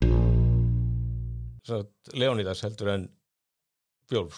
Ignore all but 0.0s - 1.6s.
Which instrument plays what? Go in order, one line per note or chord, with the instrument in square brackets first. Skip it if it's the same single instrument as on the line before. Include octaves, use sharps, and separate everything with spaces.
[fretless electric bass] A#1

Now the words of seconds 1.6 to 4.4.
Leonidas heldur en bjólf